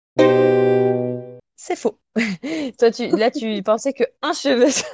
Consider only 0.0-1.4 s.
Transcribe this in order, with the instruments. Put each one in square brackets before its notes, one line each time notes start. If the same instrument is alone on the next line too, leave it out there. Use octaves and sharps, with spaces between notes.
[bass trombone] B2 [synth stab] D#4 C5 [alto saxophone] G4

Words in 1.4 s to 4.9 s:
c'est faux. Toi, tu, là, tu pensais que un cheveu